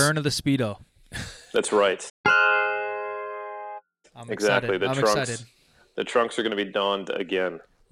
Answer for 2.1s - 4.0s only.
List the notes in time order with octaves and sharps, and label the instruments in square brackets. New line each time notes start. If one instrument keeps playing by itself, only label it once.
[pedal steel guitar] G#4 C5 D#5 [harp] F6 F#6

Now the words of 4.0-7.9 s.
I'm exactly. excited. The I'm trunks. excited. The trunks are going to be donned again.